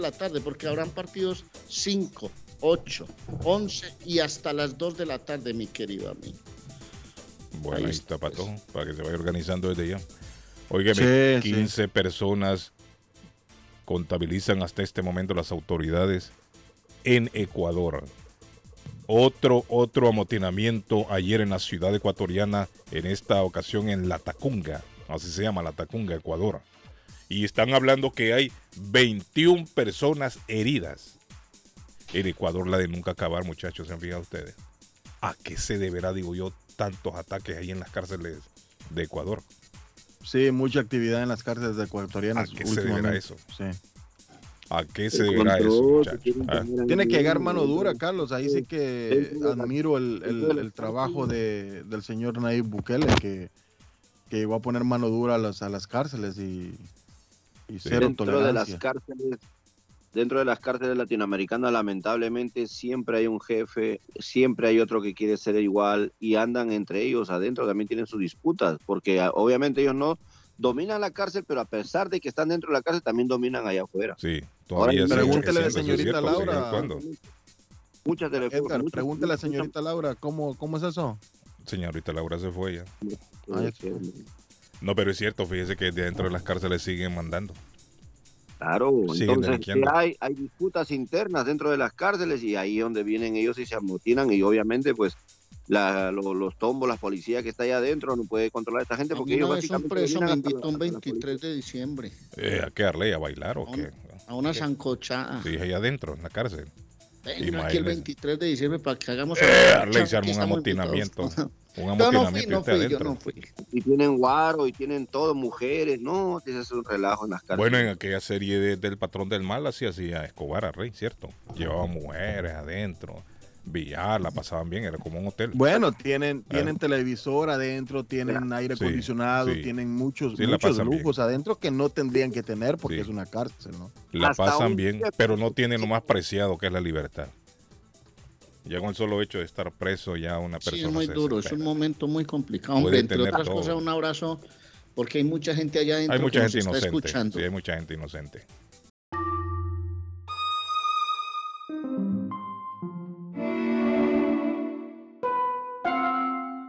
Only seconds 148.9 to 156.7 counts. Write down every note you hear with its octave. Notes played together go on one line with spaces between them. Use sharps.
F2 E4 D6 A#6
D#6
D#4
C4
G3
G#2
C6
F3
A#3 D4 E4 F#4
B4
C4 F4 F5 F#5